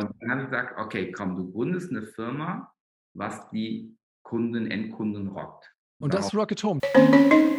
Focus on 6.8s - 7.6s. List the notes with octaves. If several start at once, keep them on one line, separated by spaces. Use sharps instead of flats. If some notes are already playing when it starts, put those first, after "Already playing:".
C#5
D#3 A#3 C4 C#4 C5
C#4 C#5
D#4 D#5